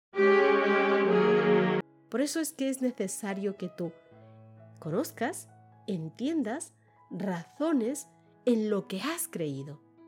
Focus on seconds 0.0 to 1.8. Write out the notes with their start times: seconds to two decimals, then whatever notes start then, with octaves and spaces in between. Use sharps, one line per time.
0.15 G#3 C#4 G4
0.61 G4
1.06 D#3 F#3 A#3 G#4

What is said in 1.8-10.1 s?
Por eso es que es necesario que tú conozcas, entiendas, razones en lo que has creído,